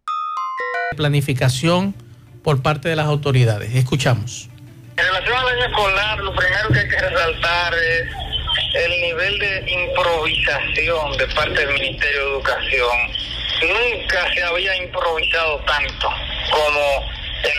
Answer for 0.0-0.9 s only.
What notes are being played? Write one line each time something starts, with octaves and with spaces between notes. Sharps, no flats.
D#6 E6
C6
B4 A#6 B6
F5 F#6 D7